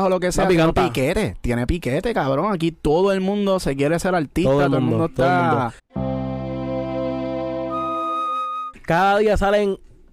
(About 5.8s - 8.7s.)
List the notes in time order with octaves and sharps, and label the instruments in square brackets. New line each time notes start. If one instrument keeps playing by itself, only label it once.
[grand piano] C2 [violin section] C4
[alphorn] E4
[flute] D#6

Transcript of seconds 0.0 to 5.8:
o lo que sea tiene piquete. Tiene piquete, cabrón. Aquí todo el mundo se quiere ser artista, todo el mundo, está.